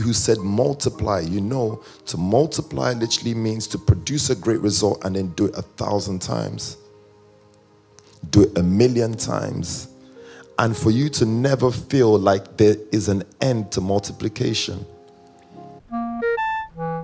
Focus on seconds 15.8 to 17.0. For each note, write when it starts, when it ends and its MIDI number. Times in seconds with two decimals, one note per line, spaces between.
15.91 16.18 58
16.22 16.37 70
16.38 16.63 81
16.72 17.01 52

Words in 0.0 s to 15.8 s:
who said multiply, you know, to multiply literally means to produce a great result and then do it a thousand times, do it a million times. And for you to never feel like there is an end to multiplication.